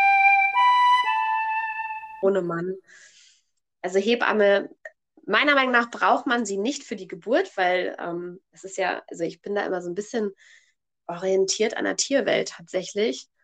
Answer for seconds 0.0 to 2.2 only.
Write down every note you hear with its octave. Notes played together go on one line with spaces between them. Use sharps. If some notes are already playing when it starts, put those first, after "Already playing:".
Already playing: G5
B5
A5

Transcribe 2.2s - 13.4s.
ohne Mann. Also Hebamme, meiner Meinung nach braucht man sie nicht für die Geburt, weil ähm, es ist ja, also ich bin da immer so ein bisschen orientiert an der Tierwelt tatsächlich.